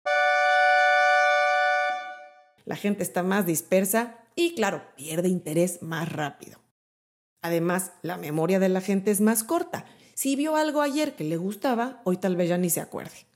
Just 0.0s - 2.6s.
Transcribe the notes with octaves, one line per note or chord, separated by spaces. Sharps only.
D5 F#5